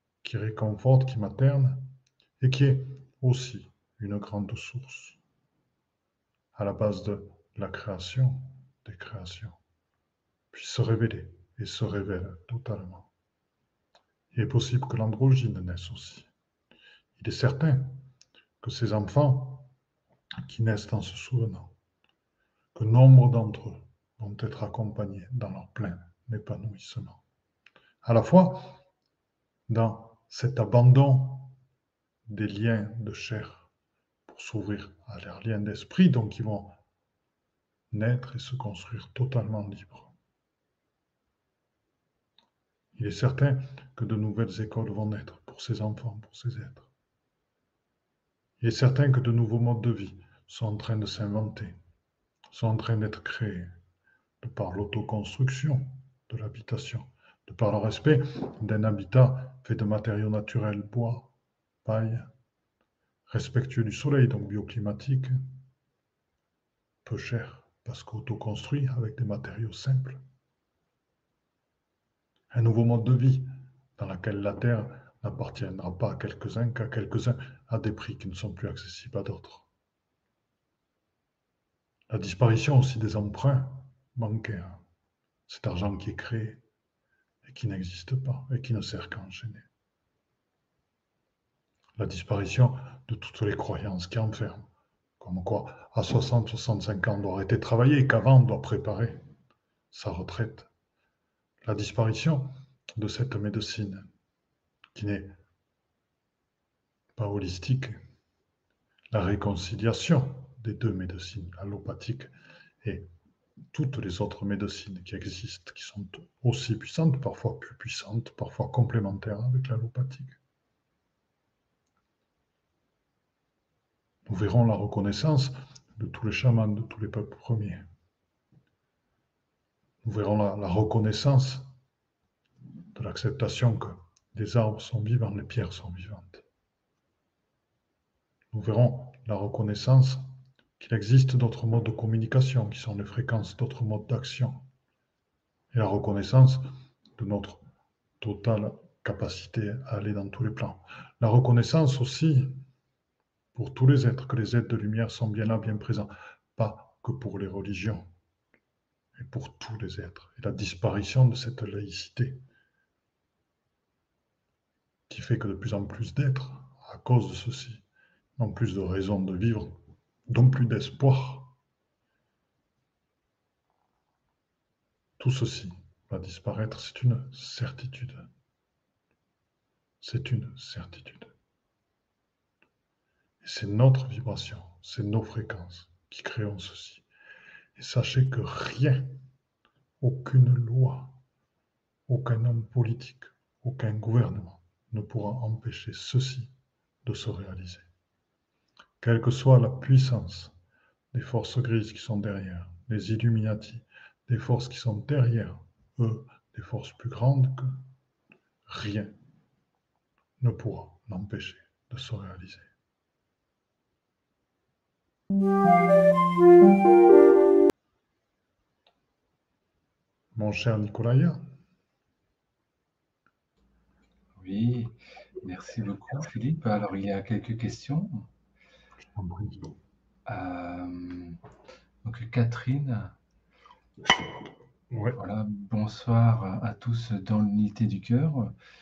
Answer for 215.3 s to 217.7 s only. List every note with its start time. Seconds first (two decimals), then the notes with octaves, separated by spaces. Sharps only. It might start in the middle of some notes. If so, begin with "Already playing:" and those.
Already playing: G3
215.41 G4
215.64 F3 F5
215.88 D5
216.13 C6
216.37 F4
216.61 G3 G5
216.85 F4 A#4
217.09 D4 G4
217.33 D4